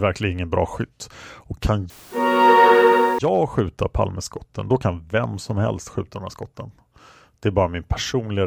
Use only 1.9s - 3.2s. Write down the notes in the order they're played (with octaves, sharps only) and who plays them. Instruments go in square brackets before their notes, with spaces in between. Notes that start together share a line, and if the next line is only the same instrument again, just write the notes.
[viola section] B3 F#4 A#4 C#5 A#5